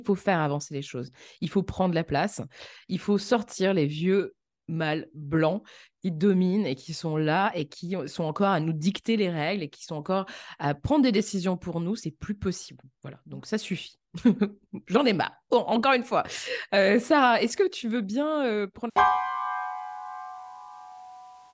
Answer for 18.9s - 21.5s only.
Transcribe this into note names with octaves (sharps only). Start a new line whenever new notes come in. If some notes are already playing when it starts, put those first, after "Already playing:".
F#5 G#5 B5 C6 D6 G6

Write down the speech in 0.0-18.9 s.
faut faire avancer les choses. Il faut prendre la place. Il faut sortir les vieux mâles blancs qui dominent et qui sont là et qui sont encore à nous dicter les règles et qui sont encore à prendre des décisions pour nous, c'est plus possible. Voilà, donc ça suffit. J'en ai marre. encore une fois. Euh, Sarah, est-ce que tu veux bien euh, prendre